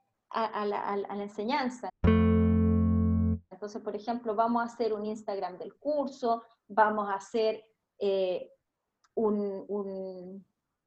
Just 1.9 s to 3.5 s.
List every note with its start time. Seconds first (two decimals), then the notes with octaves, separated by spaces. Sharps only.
2.04 F2 A3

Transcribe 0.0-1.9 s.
a, la, enseñanza.